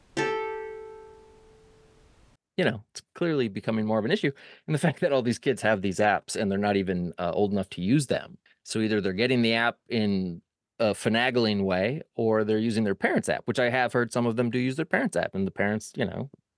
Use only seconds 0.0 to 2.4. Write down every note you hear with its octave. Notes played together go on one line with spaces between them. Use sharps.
G4 A4